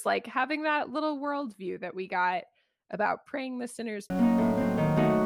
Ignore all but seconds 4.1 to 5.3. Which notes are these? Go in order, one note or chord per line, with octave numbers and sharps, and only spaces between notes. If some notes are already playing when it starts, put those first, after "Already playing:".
Already playing: F#3 C#4
A#3 D#4
A2
F#3 C4
D#3
A3 D#4 F#4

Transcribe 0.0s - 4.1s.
like having that little worldview that we got about praying the sinner's